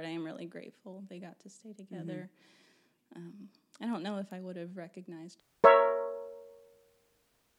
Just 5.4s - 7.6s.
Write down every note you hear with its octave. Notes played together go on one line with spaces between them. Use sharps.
A#4 C#5 E5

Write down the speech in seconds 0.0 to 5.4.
I am really grateful they got to stay together. Um, I don't know if I would have recognized